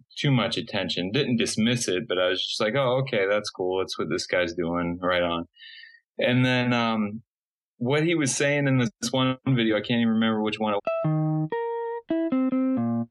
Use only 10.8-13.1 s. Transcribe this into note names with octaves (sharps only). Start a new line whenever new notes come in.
E5
D#3
A#4
E4
C4
C4
A#2